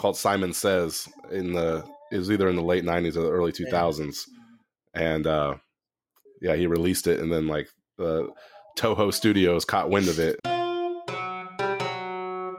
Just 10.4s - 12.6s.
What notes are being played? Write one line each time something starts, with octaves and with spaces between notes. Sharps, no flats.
F4
F#3
G3
F#3